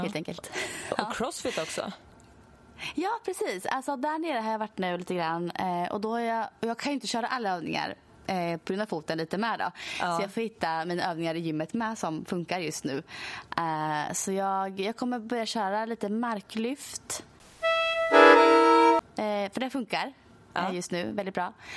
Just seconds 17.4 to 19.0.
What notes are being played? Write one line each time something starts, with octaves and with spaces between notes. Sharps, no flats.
E5
D4 E4 G#4 A#4 B4 E5
E4 A#4 A#5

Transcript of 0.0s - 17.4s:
Helt enkelt. Och crossfit också. Ja, precis. Alltså, där nere har jag varit nu lite grann. Eh, och då jag, jag kan ju inte köra alla övningar eh, på grund av foten lite med. Då. Ja. Så jag får hitta mina övningar i gymmet med som funkar just nu. Eh, så jag, jag kommer börja köra lite marklyft.